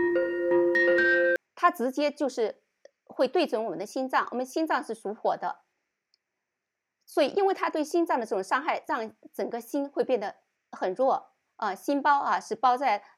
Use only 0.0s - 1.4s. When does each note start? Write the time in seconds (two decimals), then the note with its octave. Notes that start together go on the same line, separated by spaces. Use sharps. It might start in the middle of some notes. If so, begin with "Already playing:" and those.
Already playing: F4 A#6
0.16 C5
0.51 F4
0.75 A#6
0.88 C5
0.98 G6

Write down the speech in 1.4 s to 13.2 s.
它直接就是会对准我们的心脏，我们心脏是属火的，所以因为它对心脏的这种伤害，让整个心会变得很弱啊，心包啊是包在。